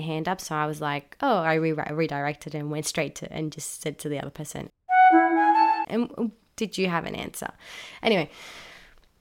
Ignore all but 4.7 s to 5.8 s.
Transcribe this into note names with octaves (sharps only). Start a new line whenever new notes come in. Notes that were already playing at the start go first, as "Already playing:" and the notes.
F#5
E4
G#5
A5